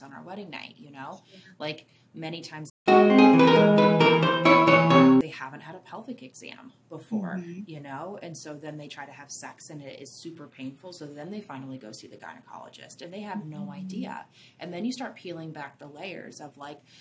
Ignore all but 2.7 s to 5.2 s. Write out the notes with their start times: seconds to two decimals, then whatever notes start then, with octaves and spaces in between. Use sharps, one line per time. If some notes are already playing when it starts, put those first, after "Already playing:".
2.88 G#3 F#4
3.10 C4
3.18 G#4
3.33 E3
3.39 B4
3.47 A#4
3.56 G#3
3.77 E3 B4
4.00 E3 A#4
4.22 E3 C5
4.45 E4 C#5
4.67 E3 C#5
4.90 C3 C#5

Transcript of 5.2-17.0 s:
they haven't had a pelvic exam before, mm-hmm. you know? And so then they try to have sex and it is super painful. So then they finally go see the gynecologist and they have mm-hmm. no idea. And then you start peeling back the layers of like,